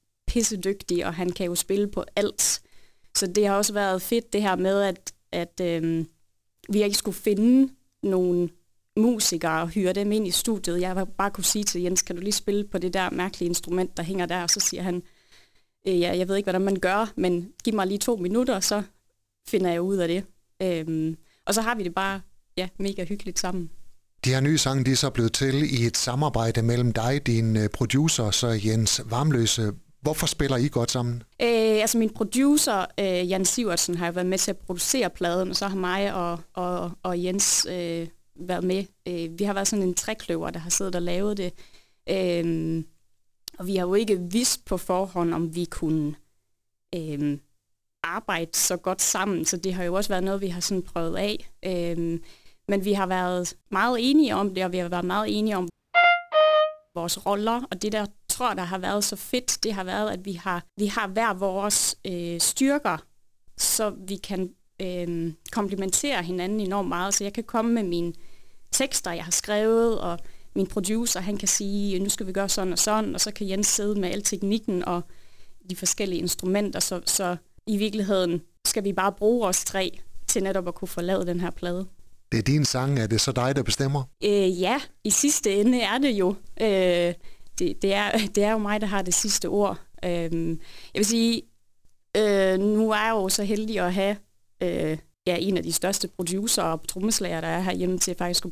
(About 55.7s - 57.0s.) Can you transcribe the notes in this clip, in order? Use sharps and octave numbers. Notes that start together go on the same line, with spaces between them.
F5
D#5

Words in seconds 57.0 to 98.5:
vores roller, og det der tror, der har været så fedt, det har været, at vi har, vi har hver vores øh, styrker, så vi kan øh, komplementere hinanden enormt meget. Så jeg kan komme med mine tekster, jeg har skrevet, og min producer, han kan sige, nu skal vi gøre sådan og sådan, og så kan Jens sidde med al teknikken og de forskellige instrumenter, så, så i virkeligheden skal vi bare bruge os tre til netop at kunne få lavet den her plade. Det er din sang, er det så dig, der bestemmer? Øh, ja, i sidste ende er det jo. Øh, det, det, er, det er jo mig, der har det sidste ord. Øh, jeg vil sige, øh, nu er jeg jo så heldig at have øh, ja, en af de største producer og trommeslager, der er herhjemme til faktisk at